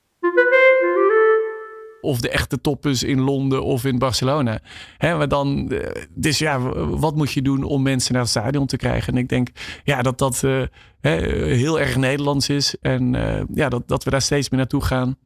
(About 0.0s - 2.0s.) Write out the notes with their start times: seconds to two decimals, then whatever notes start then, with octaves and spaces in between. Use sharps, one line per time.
0.24 F4
0.37 B4
0.52 C5
0.82 F4
0.96 G4
1.10 A4